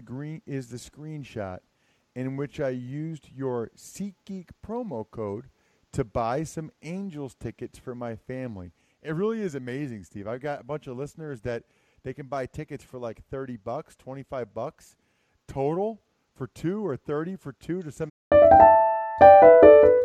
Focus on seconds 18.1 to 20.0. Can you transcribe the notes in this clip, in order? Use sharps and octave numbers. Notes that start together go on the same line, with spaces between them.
D5
E5
G5
E5 A5
D5 G5
B4 E5
A4 D5
B4